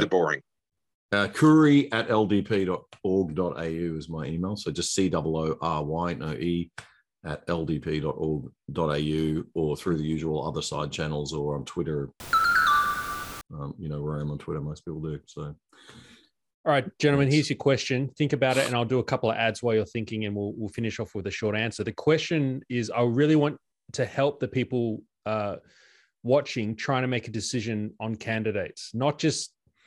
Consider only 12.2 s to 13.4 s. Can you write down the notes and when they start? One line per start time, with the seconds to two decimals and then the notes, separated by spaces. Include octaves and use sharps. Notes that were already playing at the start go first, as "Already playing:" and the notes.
12.33 E6
12.44 F6
12.55 F#6
12.67 D6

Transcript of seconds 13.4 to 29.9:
Um, you know, where I am on Twitter, most people do. So, all right, gentlemen, here's your question. Think about it, and I'll do a couple of ads while you're thinking, and we'll, we'll finish off with a short answer. The question is I really want to help the people uh, watching trying to make a decision on candidates, not just